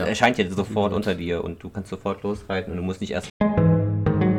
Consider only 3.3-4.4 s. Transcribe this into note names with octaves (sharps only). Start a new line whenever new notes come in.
G#3
G#2 E3
G#2 D#3
F#3